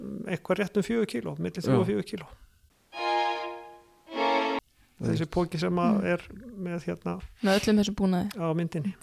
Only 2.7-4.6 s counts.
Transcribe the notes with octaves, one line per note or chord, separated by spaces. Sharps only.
F4 A#4 D#5 G#5
A#3 C#4 E4 A4 C#5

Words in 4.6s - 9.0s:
Þessi póki sem að er með hérna með öllum þessum búnaði á myndinni.